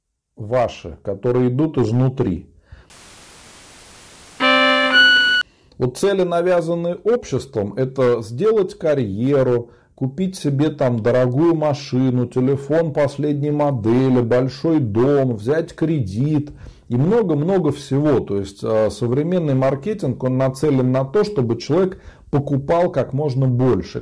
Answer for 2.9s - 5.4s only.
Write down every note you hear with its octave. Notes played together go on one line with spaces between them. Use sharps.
C4 D5
F#6